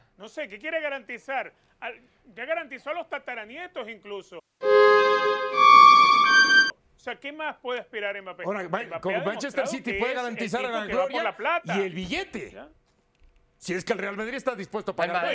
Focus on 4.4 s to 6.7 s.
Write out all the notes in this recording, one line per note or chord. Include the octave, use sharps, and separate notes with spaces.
G#4 C5
C#6 D6
G6